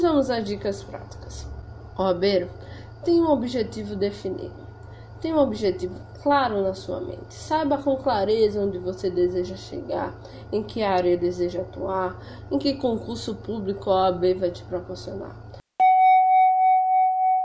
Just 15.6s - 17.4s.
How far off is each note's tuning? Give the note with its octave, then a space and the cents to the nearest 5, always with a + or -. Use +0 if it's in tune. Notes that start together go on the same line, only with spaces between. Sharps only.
F#5 +20